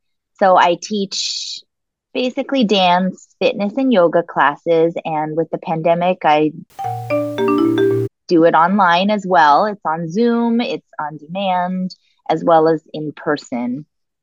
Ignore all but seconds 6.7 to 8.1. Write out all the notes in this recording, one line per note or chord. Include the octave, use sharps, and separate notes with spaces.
G5
A#2 F#5
D4 D5
A#3 G4
D4
E4
A#2
G4
A#2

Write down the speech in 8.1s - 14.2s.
do it online as well. It's on zoom it's on demand as well as in person.